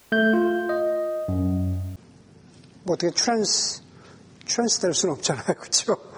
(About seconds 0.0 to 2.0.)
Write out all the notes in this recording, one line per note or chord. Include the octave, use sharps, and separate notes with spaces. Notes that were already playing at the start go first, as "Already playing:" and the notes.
A3 G6
F4
D#5
F#2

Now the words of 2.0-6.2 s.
뭐 어떻게 trans trans 될 수는 없잖아요, 그렇죠?